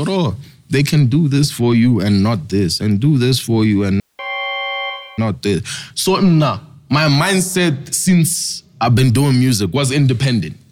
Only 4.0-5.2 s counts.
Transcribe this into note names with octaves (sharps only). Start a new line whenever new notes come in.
C#5 G5 C6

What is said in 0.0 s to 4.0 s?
Or oh, they can do this for you and not this, and do this for you and